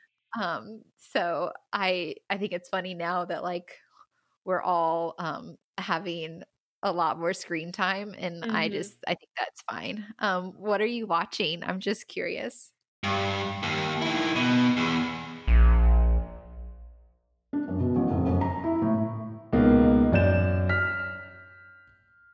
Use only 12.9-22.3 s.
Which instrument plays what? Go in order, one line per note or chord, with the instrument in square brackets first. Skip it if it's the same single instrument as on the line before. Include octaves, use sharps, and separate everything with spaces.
[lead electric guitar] G2
D#2
D#3 E4
B2
E2
[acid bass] A#1
[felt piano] D4
F#2
B2
A1
F1
F#2
A#5
E4
A2
[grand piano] C#2 B2 A#3 B3 D#4
F#2 D5 G6 E7
F6 B6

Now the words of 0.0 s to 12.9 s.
Um, so I I think it's funny now that like we're all um having a lot more screen time and mm-hmm. I just I think that's fine. Um what are you watching? I'm just curious.